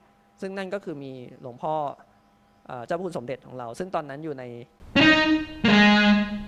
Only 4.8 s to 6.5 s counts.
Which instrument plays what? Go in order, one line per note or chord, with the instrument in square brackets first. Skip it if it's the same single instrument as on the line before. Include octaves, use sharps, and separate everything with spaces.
[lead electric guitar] C#4
D#4
A#3
G#3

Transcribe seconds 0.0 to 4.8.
ซึ่งนั่นก็คือมีหลวงพ่อเอเจ้าคุณสมเด็จของเรา ซึ่งตอนนั้นอยู่ใน